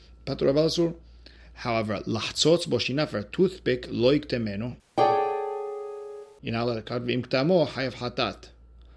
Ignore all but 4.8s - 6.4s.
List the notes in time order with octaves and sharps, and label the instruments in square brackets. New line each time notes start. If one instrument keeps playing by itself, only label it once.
[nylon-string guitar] G#4 A4 C#5 D5 F#5 G5